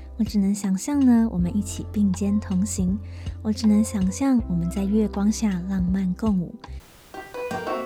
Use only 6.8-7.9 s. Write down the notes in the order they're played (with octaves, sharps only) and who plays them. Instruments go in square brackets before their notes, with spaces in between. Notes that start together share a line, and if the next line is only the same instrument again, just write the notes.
[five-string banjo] G4
B4
[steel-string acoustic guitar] A#3 [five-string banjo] G5
[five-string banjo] C4 F#4 E5